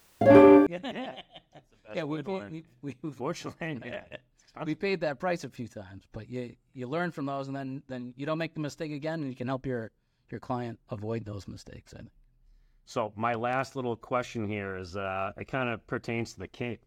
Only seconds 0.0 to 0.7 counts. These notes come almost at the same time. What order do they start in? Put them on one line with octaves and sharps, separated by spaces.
F5 C#5 D4 G4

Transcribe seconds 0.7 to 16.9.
man. Yeah, yeah. We, to learn. we, we, we, Fortunately, yeah. we paid that price a few times, but you you learn from those, and then then you don't make the mistake again, and you can help your your client avoid those mistakes. I think. So my last little question here is uh, it kind of pertains to the Cape,